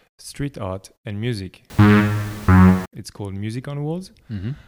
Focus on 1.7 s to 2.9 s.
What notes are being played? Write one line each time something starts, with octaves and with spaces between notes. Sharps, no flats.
G#2
F#2